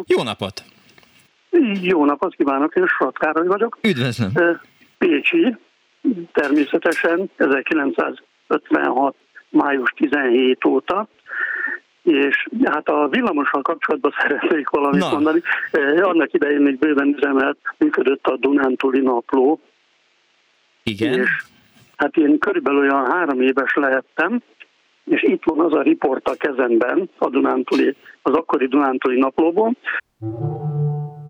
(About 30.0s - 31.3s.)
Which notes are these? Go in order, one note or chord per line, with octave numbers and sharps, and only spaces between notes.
A2
A#2
D3
D#3
D3